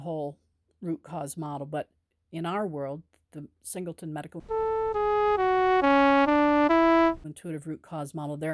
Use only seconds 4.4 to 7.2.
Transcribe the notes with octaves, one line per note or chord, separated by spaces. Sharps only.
A4
G#4
F#4
C#4
D4
E4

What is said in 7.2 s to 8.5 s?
Intuitive Root Cause Model, there